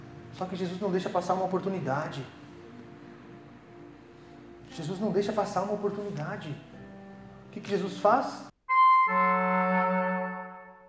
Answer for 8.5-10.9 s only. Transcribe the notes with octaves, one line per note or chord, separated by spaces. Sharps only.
C6
F#3 A4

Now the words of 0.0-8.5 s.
Só que Jesus não deixa passar uma oportunidade. Jesus não deixa passar uma oportunidade. O que, que Jesus faz?